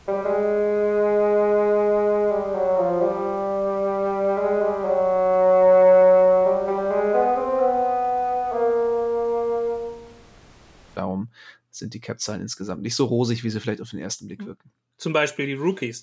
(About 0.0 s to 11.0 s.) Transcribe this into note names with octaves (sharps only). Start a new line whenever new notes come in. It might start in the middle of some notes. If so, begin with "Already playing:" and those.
G3
G#3
G3
F#3
F3
G3
G#3
G3
F#3
G3
G3
G#3
B3
C4
B3
A#3